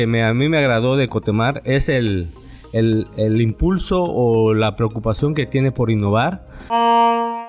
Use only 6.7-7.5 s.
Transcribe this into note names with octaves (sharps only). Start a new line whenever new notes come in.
A#3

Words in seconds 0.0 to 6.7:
a mí me agradó de Cotemar es el, impulso o la preocupación que tiene por innovar